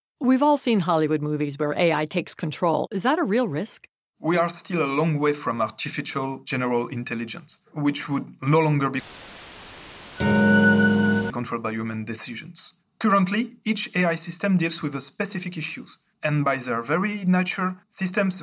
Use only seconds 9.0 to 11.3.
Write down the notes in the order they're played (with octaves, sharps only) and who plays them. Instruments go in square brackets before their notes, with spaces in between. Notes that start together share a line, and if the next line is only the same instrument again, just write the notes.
[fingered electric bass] G#2 D3 G#3 [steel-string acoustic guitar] F#3 A#4 [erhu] F#6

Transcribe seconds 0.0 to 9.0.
We've all seen Hollywood movies where AI takes control. Is that a real risk? We are still a long way from artificial general intelligence, which would no longer be